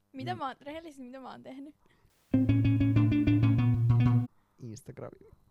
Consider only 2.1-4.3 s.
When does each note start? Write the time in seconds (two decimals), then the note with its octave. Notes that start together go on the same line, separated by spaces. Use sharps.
2.33 A2 C4
2.49 A2 C#4
2.64 A2 C#4
2.80 A2 C#4
2.96 A2 D4
3.11 A2 D4
3.27 A2 D4
3.42 A2 C#4
3.58 A#2 B3
3.74 A#2
3.89 A#2
4.00 B3
4.05 A#2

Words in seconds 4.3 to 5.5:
Instagram.